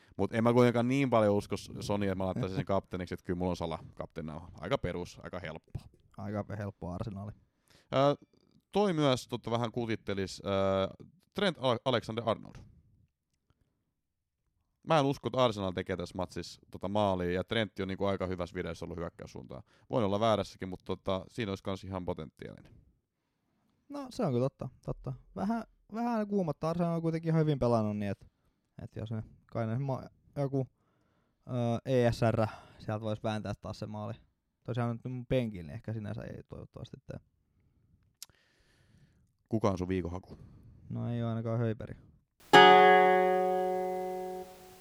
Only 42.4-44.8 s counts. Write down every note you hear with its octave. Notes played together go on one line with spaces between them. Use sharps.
F#3 G#4